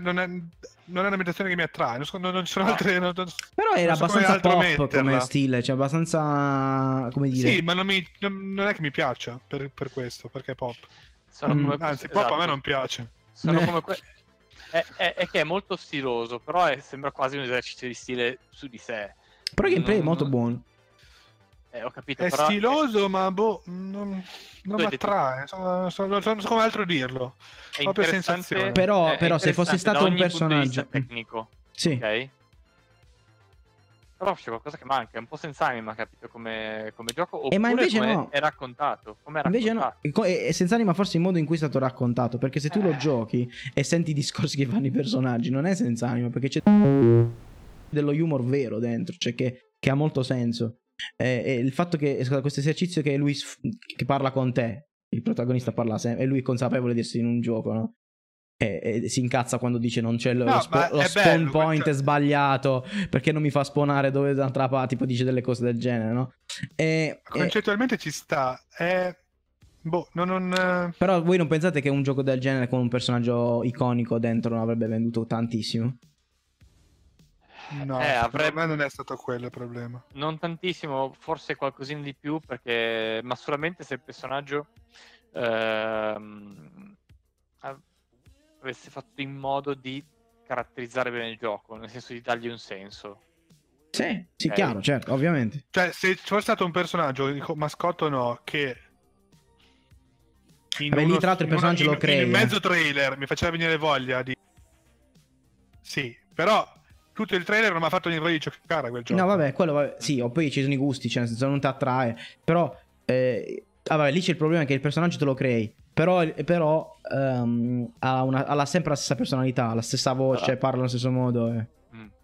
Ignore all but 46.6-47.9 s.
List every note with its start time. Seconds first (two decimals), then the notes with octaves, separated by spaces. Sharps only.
46.67 G#3
46.84 C#3
47.02 A#2